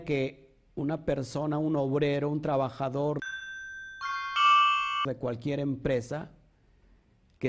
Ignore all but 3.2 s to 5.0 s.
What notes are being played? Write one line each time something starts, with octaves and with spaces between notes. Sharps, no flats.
G6
C#6 F6 G6 C7
D6 F6 C#7 E7 F#7 G7